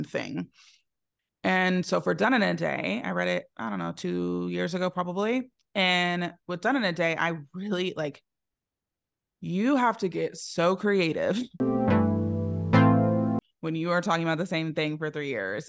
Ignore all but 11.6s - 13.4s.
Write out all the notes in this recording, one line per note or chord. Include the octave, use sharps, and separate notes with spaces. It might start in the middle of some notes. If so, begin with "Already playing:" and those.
Already playing: B2 A3 C4 G4
G2 E3 A3
A2 E3 A3 C4 F4